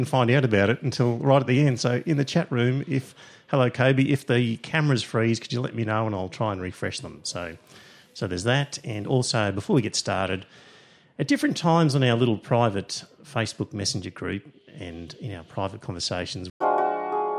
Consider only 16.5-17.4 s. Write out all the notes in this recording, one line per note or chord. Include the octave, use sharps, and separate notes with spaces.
F3 G#3 D4 F4 F#4
F#4
G#4